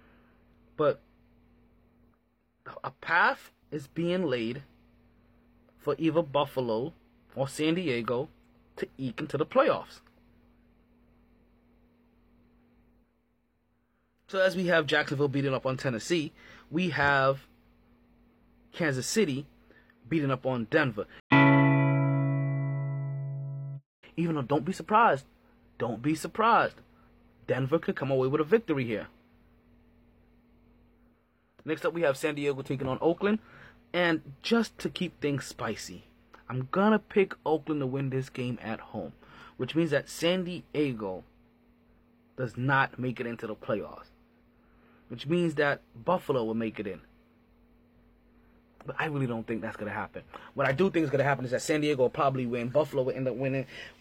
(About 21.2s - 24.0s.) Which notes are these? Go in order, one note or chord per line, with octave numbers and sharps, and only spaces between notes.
C#3 C#4 E4 B4 A5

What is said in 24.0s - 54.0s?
Even though don't be surprised. Don't be surprised. Denver could come away with a victory here. Next up, we have San Diego taking on Oakland. And just to keep things spicy, I'm going to pick Oakland to win this game at home, which means that San Diego does not make it into the playoffs, which means that Buffalo will make it in. But I really don't think that's going to happen. What I do think is going to happen is that San Diego will probably win. Buffalo will end up winning.